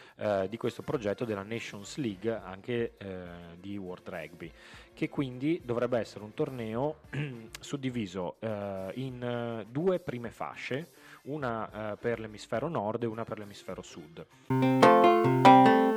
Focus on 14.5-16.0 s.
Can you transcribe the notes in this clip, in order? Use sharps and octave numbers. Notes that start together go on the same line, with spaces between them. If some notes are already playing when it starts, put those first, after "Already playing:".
Already playing: C3
C4
F3 A3
F4
C3
G3 C4
A3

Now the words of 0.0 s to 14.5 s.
eh, di questo progetto della Nations League anche eh, di World Rugby, che quindi dovrebbe essere un torneo suddiviso eh, in eh, due prime fasce, una eh, per l'emisfero nord e una per l'emisfero sud